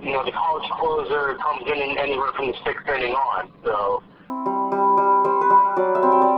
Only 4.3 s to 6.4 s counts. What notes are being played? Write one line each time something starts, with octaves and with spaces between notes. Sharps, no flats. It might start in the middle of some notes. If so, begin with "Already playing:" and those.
Already playing: C4 E4
G3
G3
G3
G3 C5
B4
G3
F#3 D5
E5
C4
G5
D5